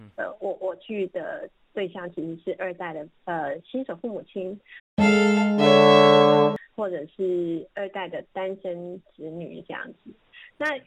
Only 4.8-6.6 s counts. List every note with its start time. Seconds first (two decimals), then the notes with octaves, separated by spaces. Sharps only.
4.98 G#3 A4 F5
5.59 D3 C#5 E5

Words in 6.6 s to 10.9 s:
或者是二代的单身子女这样子。那